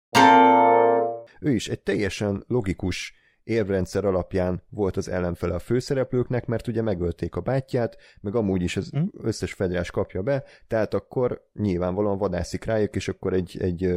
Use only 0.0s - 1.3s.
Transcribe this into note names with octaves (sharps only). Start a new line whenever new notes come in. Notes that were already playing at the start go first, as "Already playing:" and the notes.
A#2 A#3 C4 A4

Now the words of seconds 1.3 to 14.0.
Ő is egy teljesen logikus érvrendszer alapján volt az ellenfele a főszereplőknek, mert ugye megölték a bátyját, meg amúgy is az hm? összes federás kapja be, tehát akkor nyilvánvalóan vadászik rájuk, és akkor egy, egy